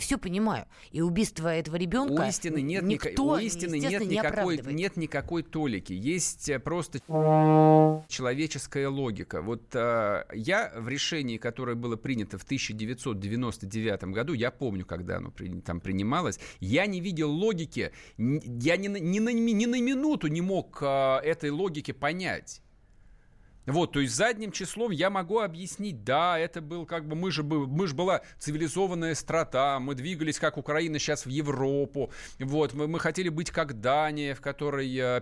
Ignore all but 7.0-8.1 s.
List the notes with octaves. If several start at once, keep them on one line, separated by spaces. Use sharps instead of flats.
D#3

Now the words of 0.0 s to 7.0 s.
все понимаю. И убийство этого ребенка у истины нет никто, у истины нет никакой, не нет никакой толики. Есть э, просто